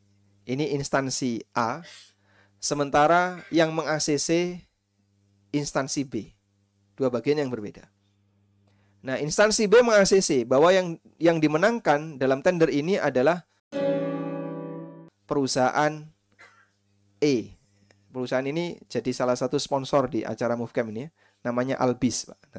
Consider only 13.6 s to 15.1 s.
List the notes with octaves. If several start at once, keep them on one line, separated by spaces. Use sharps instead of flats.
E3 G3 C#4 D4